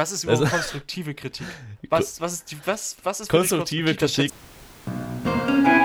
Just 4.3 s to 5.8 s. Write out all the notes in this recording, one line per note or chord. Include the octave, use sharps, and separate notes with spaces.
B1
D#2 A#3 C5
C#4
B3 C4 E4 G#5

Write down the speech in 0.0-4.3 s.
Was ist überhaupt also, konstruktive Kritik? Was, was ist, die, was, was ist konstruktive Kritik?